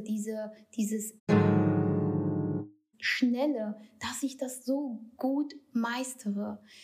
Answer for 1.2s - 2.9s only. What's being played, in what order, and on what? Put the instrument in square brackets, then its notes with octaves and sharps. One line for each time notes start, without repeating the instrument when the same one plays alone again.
[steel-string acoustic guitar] G#2 D3 D#3 F3 F#3 G#3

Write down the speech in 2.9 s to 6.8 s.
Schnelle, dass ich das so gut meistere.